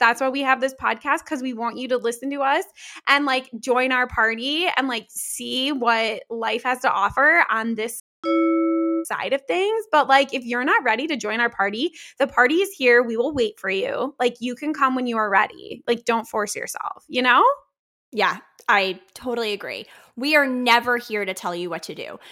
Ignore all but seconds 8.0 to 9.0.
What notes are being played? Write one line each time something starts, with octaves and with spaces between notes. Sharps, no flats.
E4 C#5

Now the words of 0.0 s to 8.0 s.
That's why we have this podcast because we want you to listen to us and like join our party and like see what life has to offer on this